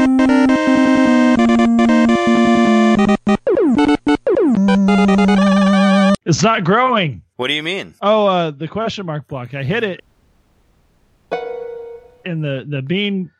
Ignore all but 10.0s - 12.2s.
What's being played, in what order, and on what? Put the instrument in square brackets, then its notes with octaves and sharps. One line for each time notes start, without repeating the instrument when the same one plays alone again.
[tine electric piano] A#4 [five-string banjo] B4 F#5